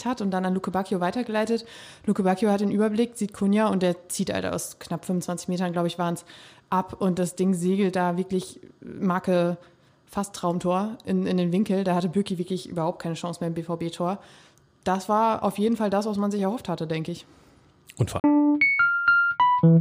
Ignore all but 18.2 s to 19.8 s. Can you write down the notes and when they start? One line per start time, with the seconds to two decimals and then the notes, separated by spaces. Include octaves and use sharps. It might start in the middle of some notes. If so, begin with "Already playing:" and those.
18.24 D4
18.61 C#7
18.79 F6
19.08 F6
19.40 B5
19.63 E3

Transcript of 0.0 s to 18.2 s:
hat und dann an Luke Bacchio weitergeleitet. Luke Bacchio hat den Überblick, sieht Kunja und der zieht halt aus knapp 25 Metern, glaube ich, waren es ab und das Ding segelt da wirklich Marke fast Traumtor in, in den Winkel. Da hatte Bürki wirklich überhaupt keine Chance mehr im BVB-Tor. Das war auf jeden Fall das, was man sich erhofft hatte, denke ich. Und vor